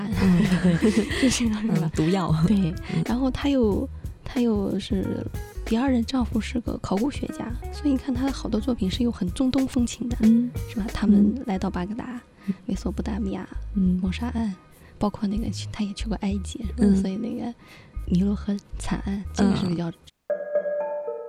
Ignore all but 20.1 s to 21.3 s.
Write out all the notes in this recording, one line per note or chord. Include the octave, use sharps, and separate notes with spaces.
D5
D5
A5
A#4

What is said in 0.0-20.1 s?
案，是？毒药，对嗯，然后她又她又是第二任丈夫是个考古学家，所以你看她的好多作品是有很中东风情的，嗯。是吧？他们来到巴格达、美索不达米亚，嗯。谋杀案，包括那个去他也去过埃及，嗯。所以那个尼罗河惨案这个是比较